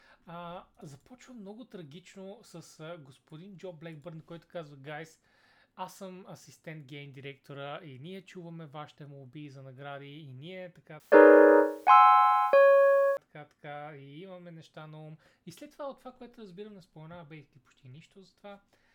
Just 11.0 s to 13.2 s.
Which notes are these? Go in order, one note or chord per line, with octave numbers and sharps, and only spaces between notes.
D#4 G#4 A#4 B4 C#5 D5
F#5 G#5 C6 E6
C#5